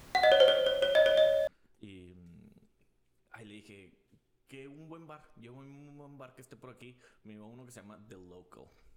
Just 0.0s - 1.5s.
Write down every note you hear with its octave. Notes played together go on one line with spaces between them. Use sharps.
F#5
D#5
C#5
C5
C#5
C#5
C#5
D#5
C#5
D#5